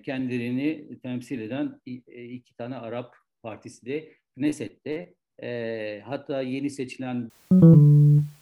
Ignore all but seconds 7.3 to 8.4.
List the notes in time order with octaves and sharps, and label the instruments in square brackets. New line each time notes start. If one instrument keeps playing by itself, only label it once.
[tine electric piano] F#3
E3
D3